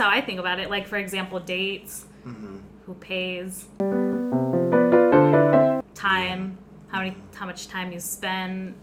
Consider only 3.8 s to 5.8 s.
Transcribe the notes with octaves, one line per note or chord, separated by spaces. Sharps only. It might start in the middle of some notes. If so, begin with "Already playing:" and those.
Already playing: G3 D5
B3
B3
C3
F3
B3 B4 D5
F4 B4 D5
D3 A4 C5
E4 B4 D5
C4 C5 E5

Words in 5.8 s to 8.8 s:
time how many how much time you spend